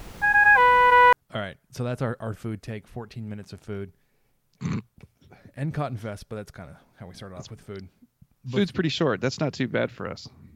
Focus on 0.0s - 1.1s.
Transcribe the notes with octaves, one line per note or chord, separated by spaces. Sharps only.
G#5
G#5
G#5
B4
B4